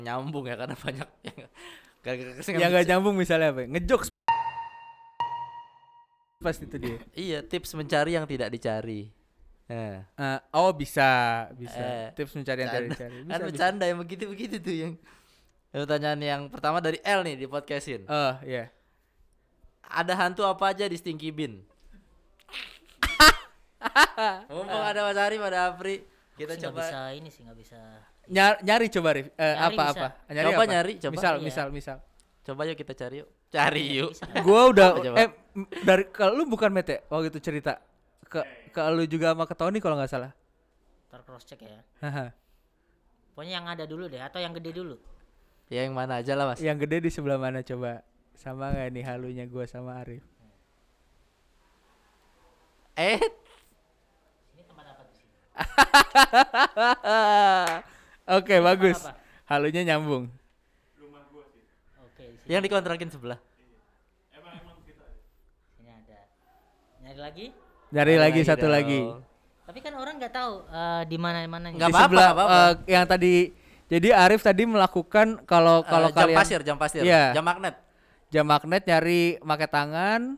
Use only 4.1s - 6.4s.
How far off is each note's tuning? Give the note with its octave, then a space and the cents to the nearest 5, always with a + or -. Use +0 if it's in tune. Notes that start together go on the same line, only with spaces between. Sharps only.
A#5 -25
A#5 +25